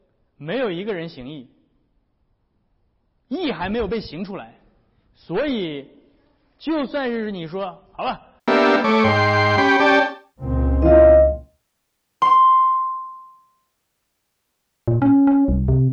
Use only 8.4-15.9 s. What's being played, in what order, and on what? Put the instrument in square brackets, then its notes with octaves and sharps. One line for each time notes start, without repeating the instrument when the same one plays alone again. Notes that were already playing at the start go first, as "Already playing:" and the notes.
[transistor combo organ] A#3 B3 D4 G4 E5
A3 C#5 D6
G#2 G5 C6
C#4 G4 G5 B5
C#4 G4 D5 G5 A5
[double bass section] C#2 A#2 C4
[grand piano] E3 F4 [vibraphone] D#5
[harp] C6
[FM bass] A#2
C#4
C#4
C2
C3